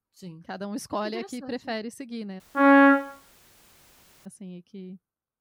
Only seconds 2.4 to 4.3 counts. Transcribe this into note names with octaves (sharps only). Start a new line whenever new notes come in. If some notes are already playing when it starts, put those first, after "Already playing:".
C#4